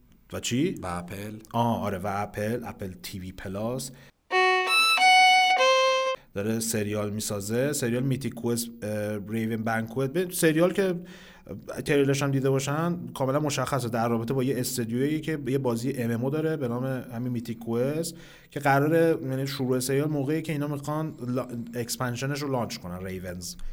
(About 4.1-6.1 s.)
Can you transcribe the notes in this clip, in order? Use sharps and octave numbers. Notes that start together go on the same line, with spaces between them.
F#4
E6
F#5
C5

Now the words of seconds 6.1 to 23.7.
داره سریال می‌سازه. سریال Mythic Quest Raven's Banquet سریال که تریلرش هم دیده باشن کاملا مشخصه. در رابطه با یه استدیویی که یه بازی ام داره به نام همین Mythic Quest که قراره یعنی شروع سریال موقعی که اینا می‌خوان expansion ش رو launch کنن Raven's